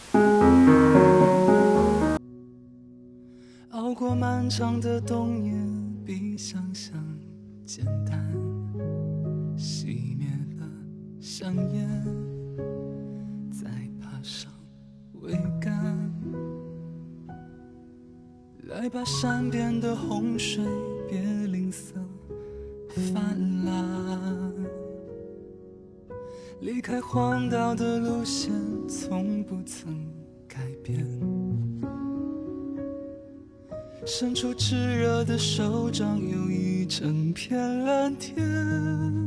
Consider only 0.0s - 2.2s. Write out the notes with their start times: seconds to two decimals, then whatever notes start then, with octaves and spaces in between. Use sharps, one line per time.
0.14 G#3
0.41 F2
0.67 D#3
0.95 F#3
1.21 F#3
1.48 G#3
1.75 D#2
2.01 D#4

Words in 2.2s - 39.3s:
熬过漫长的冬夜。比想象简单，熄灭了香烟，再爬上桅杆，来吧山边的洪水别吝啬泛滥，离开荒岛的路线从不曾改变。伸出炽热的手掌，有一整片蓝天。